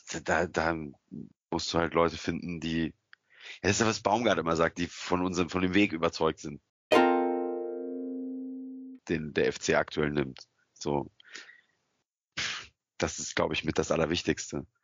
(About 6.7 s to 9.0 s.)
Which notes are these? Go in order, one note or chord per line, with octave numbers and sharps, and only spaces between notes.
C4 F4 A4 A#4 D#5